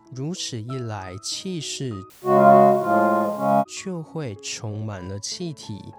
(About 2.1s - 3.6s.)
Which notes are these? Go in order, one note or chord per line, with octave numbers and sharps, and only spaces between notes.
C#3 G#3 F#4
F4
F#4
A2 F3 G#3 F4
C#3 G#3 C#4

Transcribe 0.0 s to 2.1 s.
如此一来，气室